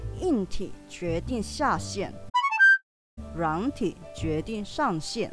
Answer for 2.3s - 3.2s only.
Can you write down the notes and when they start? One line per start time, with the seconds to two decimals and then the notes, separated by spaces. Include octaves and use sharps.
2.34 B5
2.42 C#6
2.50 A5
2.58 G6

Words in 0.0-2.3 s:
硬体决定下限，